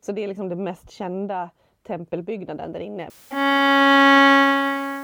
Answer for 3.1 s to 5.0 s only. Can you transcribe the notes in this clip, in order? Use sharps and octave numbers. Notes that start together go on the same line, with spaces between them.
C#4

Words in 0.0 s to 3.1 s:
Så det är liksom den mest kända tempelbyggnaden där inne.